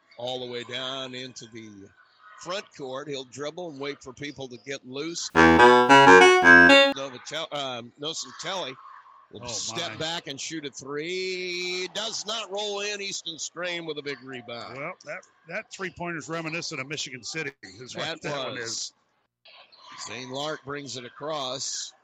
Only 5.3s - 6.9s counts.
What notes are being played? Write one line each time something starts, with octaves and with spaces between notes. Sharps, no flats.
E2
B2
C#3
F#2
F#4
F2
C#4